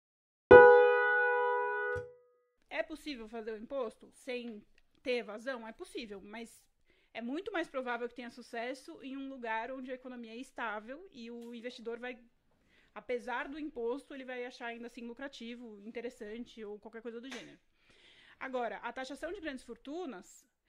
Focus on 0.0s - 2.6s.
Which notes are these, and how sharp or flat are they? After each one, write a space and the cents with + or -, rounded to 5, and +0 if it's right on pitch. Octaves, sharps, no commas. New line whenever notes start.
G#4 +0 B4 -15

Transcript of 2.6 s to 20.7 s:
É possível fazer o imposto sem ter evasão? É possível, mas é muito mais provável que tenha sucesso em um lugar onde a economia é estável e o investidor vai, apesar do imposto, ele vai achar ainda assim lucrativo, interessante ou qualquer coisa do gênero. Agora, a taxação de grandes fortunas,